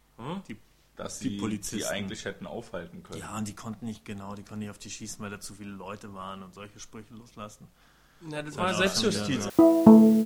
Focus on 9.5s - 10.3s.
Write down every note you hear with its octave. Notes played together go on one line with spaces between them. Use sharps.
E4
A3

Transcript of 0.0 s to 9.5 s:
Hm? Die, Dass die die, Polizisten. die eigentlich hätten aufhalten können. ja, und die konnten nicht genau, die konnten nicht auf die schießen, weil da zu viele Leute waren und solche Sprüche loslassen. Ja, das Ja, war auch Selbstjustiz, ja.